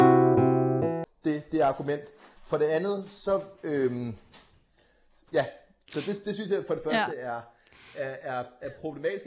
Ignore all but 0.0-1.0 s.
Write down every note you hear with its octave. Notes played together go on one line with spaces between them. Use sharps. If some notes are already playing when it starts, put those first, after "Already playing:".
Already playing: C3 E4 F#4
C3
E3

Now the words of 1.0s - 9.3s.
det, det argument. For det andet, så, øhm, ja, så det, det synes jeg for det første ja. er, er, er, er problematisk.